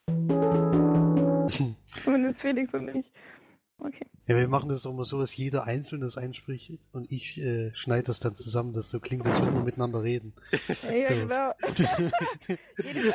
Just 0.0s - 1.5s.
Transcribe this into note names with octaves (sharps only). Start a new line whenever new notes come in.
E3
C#4 G#4
A4
E3 E4 G#4
E3 D4 F#4
E3
C#4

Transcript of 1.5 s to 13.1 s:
Zumindest Felix und ich. Okay. Ja, wir machen das auch immer so, dass jeder einzeln das einspricht und ich äh, schneide das dann zusammen, dass so klingt, als würden wir miteinander reden. Ja, so. genau. jedes